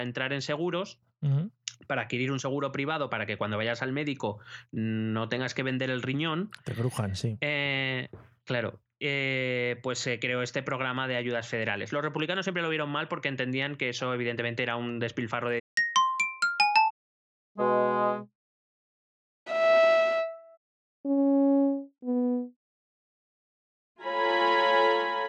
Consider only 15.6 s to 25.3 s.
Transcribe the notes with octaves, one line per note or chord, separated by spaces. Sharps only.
A#6
C6
D7
F6
G#5
A5
B2 G#3
E5
C#4
B3
F4 A4 C#5 G#5 A#5 B5